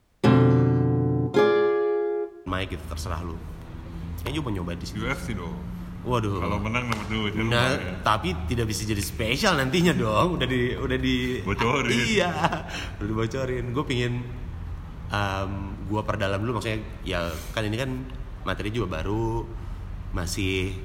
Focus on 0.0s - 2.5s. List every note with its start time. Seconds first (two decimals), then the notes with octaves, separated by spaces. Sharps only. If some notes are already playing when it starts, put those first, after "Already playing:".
0.24 F2 B2 D3
1.34 F4 G#4 D5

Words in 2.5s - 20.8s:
mic gitu terserah lu kayaknya mau nyoba di sini UFC dong. waduh Kalau menang dapat duit. ya Nah, lumayan. tapi tidak bisa jadi spesial nantinya dong. Udah di udah di Bocorin. iya, udah dibocorin. Gue pingin um, gue perdalam dulu maksudnya ya kan ini kan materi juga baru masih